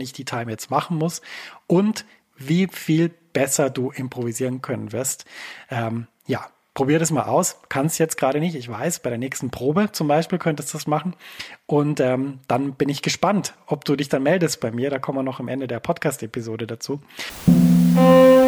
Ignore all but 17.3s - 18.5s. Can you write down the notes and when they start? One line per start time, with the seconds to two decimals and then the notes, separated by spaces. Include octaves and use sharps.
17.47 F3 B3
17.95 C4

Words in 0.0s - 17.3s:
ich die Time jetzt machen muss und wie viel besser du improvisieren können wirst. Ähm, ja, probier das mal aus. Kannst jetzt gerade nicht, ich weiß, bei der nächsten Probe zum Beispiel könntest du das machen. Und ähm, dann bin ich gespannt, ob du dich dann meldest bei mir. Da kommen wir noch am Ende der Podcast-Episode dazu.